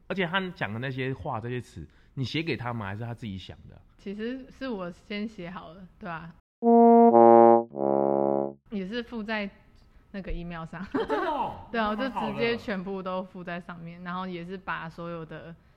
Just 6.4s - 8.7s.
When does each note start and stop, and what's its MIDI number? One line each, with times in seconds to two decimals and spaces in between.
6.64 7.12 58
7.12 7.57 46
7.73 8.46 37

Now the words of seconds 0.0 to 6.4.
而且他讲的那些话、这些词，你写给他吗？还是他自己想的？其实是我先写好了，对吧、啊？